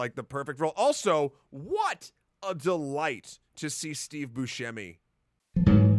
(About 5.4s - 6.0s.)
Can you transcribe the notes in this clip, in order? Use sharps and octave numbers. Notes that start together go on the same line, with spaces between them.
F3
G#2 E3 F#3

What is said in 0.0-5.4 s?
Like the perfect role. Also, what a delight to see Steve Buscemi